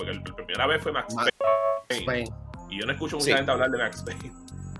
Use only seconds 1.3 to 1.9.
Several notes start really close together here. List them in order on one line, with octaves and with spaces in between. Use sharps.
C#5 E5 C#6